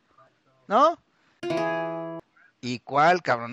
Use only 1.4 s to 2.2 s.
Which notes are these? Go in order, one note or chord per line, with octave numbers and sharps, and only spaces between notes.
F4
E3
G#4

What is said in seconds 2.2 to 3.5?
¿Y cuál, cabrón?